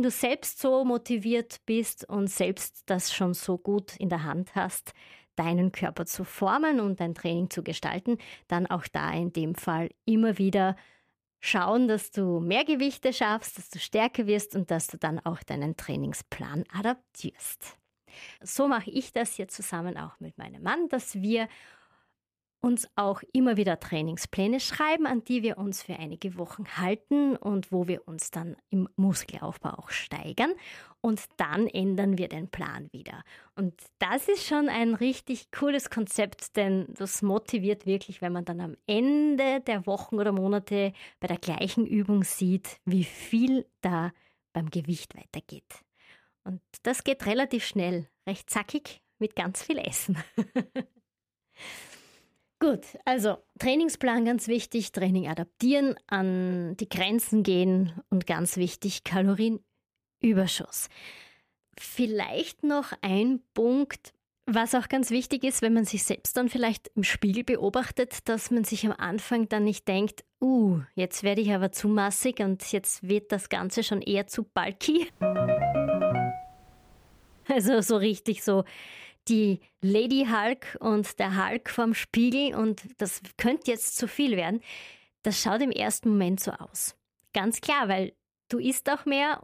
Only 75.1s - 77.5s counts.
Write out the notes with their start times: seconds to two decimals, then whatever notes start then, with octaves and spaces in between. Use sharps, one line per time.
75.21 F#3 D#5
75.36 D#5
75.40 B2
75.48 D#5
75.57 C#2 F5
75.75 C#4 D#5
75.88 D#5
75.93 F#3
76.01 D#5
76.10 B2 F#5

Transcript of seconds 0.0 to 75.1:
du selbst so motiviert bist und selbst das schon so gut in der Hand hast, deinen Körper zu formen und dein Training zu gestalten, dann auch da in dem Fall immer wieder schauen, dass du mehr Gewichte schaffst, dass du stärker wirst und dass du dann auch deinen Trainingsplan adaptierst. So mache ich das hier zusammen auch mit meinem Mann, dass wir uns auch immer wieder Trainingspläne schreiben, an die wir uns für einige Wochen halten und wo wir uns dann im Muskelaufbau auch steigern. Und dann ändern wir den Plan wieder. Und das ist schon ein richtig cooles Konzept, denn das motiviert wirklich, wenn man dann am Ende der Wochen oder Monate bei der gleichen Übung sieht, wie viel da beim Gewicht weitergeht. Und das geht relativ schnell, recht zackig mit ganz viel Essen. Gut, also Trainingsplan ganz wichtig, Training adaptieren, an die Grenzen gehen und ganz wichtig, Kalorienüberschuss. Vielleicht noch ein Punkt, was auch ganz wichtig ist, wenn man sich selbst dann vielleicht im Spiegel beobachtet, dass man sich am Anfang dann nicht denkt, uh, jetzt werde ich aber zu massig und jetzt wird das Ganze schon eher zu bulky,